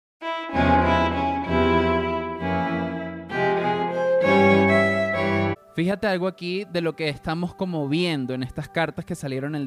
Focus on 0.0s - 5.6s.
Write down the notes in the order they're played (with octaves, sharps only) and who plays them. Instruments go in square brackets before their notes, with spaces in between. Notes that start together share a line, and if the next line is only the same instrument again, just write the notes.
[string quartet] E4
E2 C3 F3 G#3 C#4
E4
C#4
E2 C3 F3 E4
F2 E3 A#3 C#4 E4
C3 F3 G#3 G4
G#4
C5
G2 E3 G3 C#4 C#5
E5
G2 E3 G3 C#5